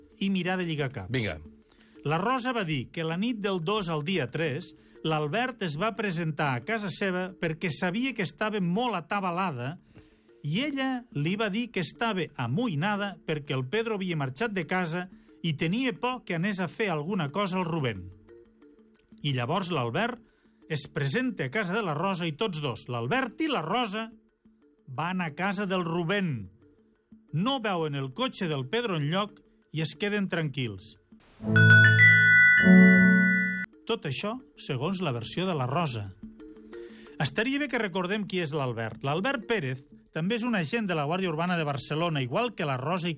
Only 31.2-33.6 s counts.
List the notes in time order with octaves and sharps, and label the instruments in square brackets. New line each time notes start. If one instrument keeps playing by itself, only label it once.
[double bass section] A2 E3 A3
[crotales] F#6
F#6
A6
B6
[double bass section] B2 F#3 A3 [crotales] A6